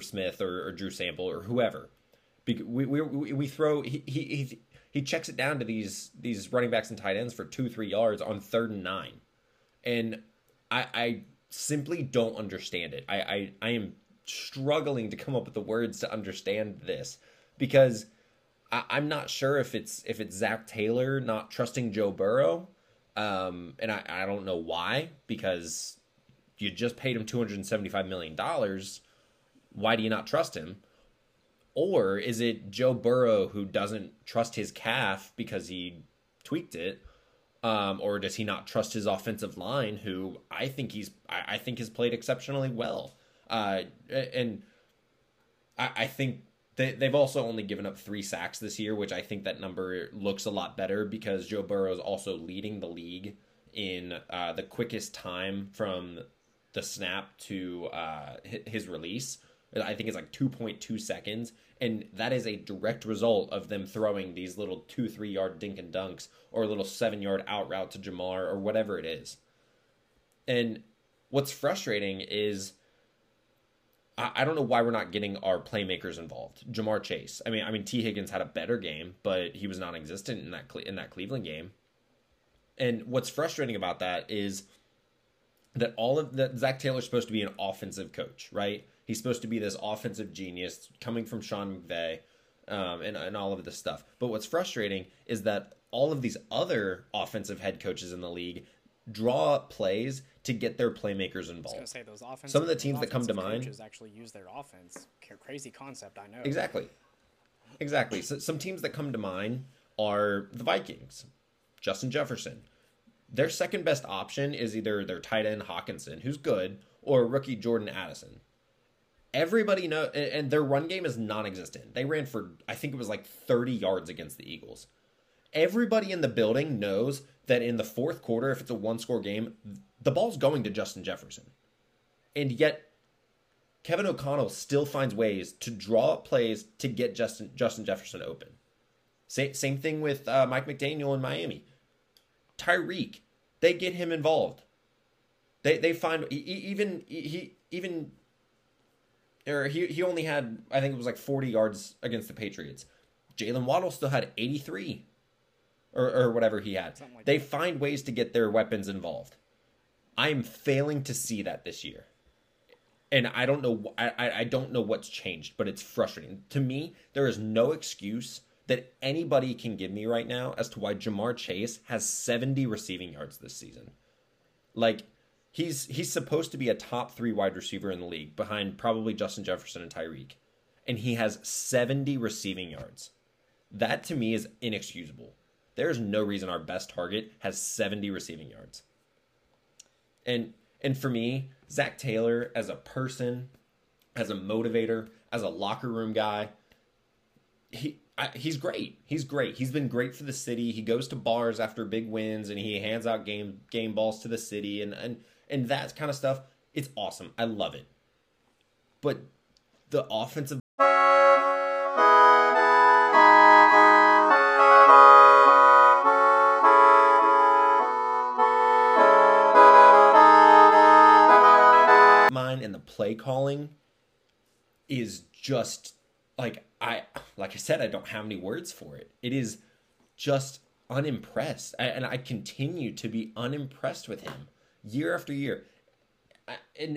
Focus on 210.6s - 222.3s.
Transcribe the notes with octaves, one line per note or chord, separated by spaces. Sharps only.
C#4 F#4 C#5 E5
C#4 F#4
B3 E4 G#4 D#5 F#5
B3 E4 G#4 F#5 A5
G#3 D#4 F#4 G#5 B5
G#3 D#4 F#4
C#4 G#4 F#5 A5
C#5 E5
F#5
E5
C#4 G#4 B4 D#5
C#4 F#4
C#4 F#4 A4
C#4 E4 G#4 A4
C#4 E4 G#4
B3 F#4
B3 F#4 A4
G#3 C#4 E4
G#3 C#4 E4 G#4 B4
G#4 B4
G#4
G#3 D#4 G#4 A4
G#3 D#4 G#4
G#3 B3 E4 G#4 B4
B4 D#5
G#5
D#5 F#5
E5 G#5
G#3 B3 E4 G#4 F#5 A5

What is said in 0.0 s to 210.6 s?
Smith or, or Drew Sample or whoever. We, we, we throw he, he he checks it down to these these running backs and tight ends for two three yards on third and nine, and I I simply don't understand it. I I, I am struggling to come up with the words to understand this because I, I'm not sure if it's if it's Zac Taylor not trusting Joe Burrow, um, and I I don't know why because you just paid him $275 million. Why do you not trust him? Or is it Joe Burrow who doesn't trust his calf because he tweaked it? Um, or does he not trust his offensive line, who I think he's I, I think has played exceptionally well? Uh, and I, I think they, they've also only given up three sacks this year, which I think that number looks a lot better because Joe Burrow is also leading the league in uh, the quickest time from the snap to uh, his release. I think it's like 2.2 seconds. And that is a direct result of them throwing these little two, three yard dink and dunks or a little seven yard out route to Ja'Marr or whatever it is. And what's frustrating is I, don't know why we're not getting our playmakers involved. Ja'Marr Chase. I mean, I mean, Tee Higgins had a better game, but he was non-existent in that in that Cleveland game. And what's frustrating about that is that all of that Zac Taylor's supposed to be an offensive coach, right? He's supposed to be this offensive genius coming from Sean McVay um, and, and all of this stuff. But what's frustrating is that all of these other offensive head coaches in the league draw up plays to get their playmakers involved. Say those offensive, Some of the teams that come to mind actually use their offense. Crazy concept, I know. Exactly, exactly. So some teams that come to mind are the Vikings, Justin Jefferson, their second best option is either their tight end Hockenson, who's good, or rookie Jordan Addison. Everybody know, and their run game is non-existent. They ran for I think it was like 30 yards against the Eagles. Everybody in the building knows that in the fourth quarter, if it's a one-score game, the ball's going to Justin Jefferson, and yet Kevin O'Connell still finds ways to draw plays to get Justin Justin Jefferson open. Same, same thing with uh, Mike McDaniel in Miami. Tyreek, they get him involved. They they find even he even or he he only had I think it was like 40 yards against the Patriots. Jaylen Waddle still had 83 or or whatever he had. Like they that. find ways to get their weapons involved. I'm failing to see that this year. And I don't know I, I don't know what's changed, but it's frustrating. To me, there is no excuse that anybody can give me right now as to why Ja'Marr Chase has 70 receiving yards this season. Like he's he's supposed to be a top 3 wide receiver in the league behind probably Justin Jefferson and Tyreek and he has 70 receiving yards. That to me is inexcusable. There's no reason our best target has 70 receiving yards. And and for me, Zac Taylor as a person, as a motivator, as a locker room guy, he I, he's great. He's great. He's been great for the city. He goes to bars after big wins and he hands out game game balls to the city and and and that kind of stuff. It's awesome. I love it. But the offensive